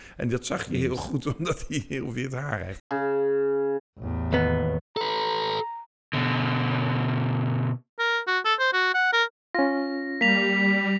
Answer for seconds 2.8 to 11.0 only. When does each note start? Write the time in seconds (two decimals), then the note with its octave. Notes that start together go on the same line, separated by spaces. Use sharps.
2.91 C#3
3.98 A1 E2
4.33 D#2 B3
4.97 A4 B4 A#5
6.13 B2 D3
7.99 A#4
8.27 F#4
8.45 A4
8.60 C5
8.73 F#4
8.94 F#5
9.13 A#4
9.55 C#4 F4 A#6
10.21 G3 A#3 B6 F7